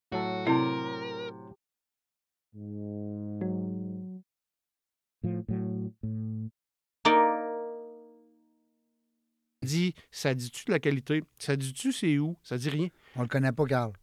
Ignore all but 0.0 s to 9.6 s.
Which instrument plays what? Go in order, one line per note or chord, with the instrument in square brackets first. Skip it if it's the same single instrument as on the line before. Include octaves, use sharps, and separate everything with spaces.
[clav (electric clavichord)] A2 F#3 A4 [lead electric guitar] F#4
[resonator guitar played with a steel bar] C3 [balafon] E4 [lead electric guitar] A#4
[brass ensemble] G#2
[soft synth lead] F#3
[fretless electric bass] A2 F3
A2 F#3
A2
[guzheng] A#3 D#4 A#4 D5